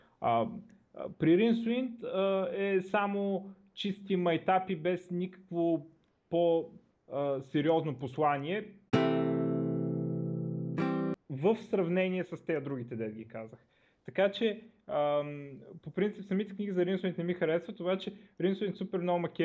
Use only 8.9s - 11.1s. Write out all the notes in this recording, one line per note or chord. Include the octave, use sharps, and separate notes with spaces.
C3 E3 A3 C4
E3 G3 C4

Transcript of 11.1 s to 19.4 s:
в сравнение с тези другите, да ги казах. Така че, ам, по принцип, самите книги за Ринсуинт не ми харесват, обаче Ринсуинт супер много ма